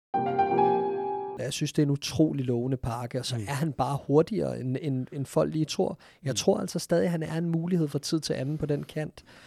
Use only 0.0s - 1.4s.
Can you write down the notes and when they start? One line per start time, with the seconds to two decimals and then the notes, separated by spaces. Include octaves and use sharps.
0.14 C3 G3 A#3 G5
0.26 F5
0.39 G5
0.51 C3 F3 A#3 G5
0.58 G#5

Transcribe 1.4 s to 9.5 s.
Jeg synes, det er en utrolig lovende pakke, og så mm. er han bare hurtigere, end, end, end folk lige tror. Jeg mm. tror altså stadig, at han er en mulighed for tid til anden på den kant.